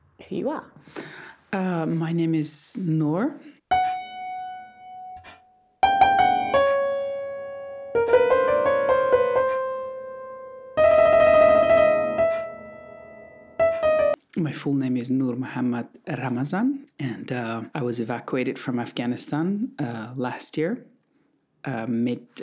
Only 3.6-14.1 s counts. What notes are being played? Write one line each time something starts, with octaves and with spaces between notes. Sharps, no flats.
F#5
G5
G5
F#5
C#5
A#4
A#4
B4
C5
D5
C#5
C5
B4
C5
D#5
E5
D#5
E5
D#5
E5
D#5
E5
D#5
E5
D#5
E5
D#5
E5
D#5
E5
E5
D#5
D5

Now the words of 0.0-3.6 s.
who you are? Uh, my name is Noor.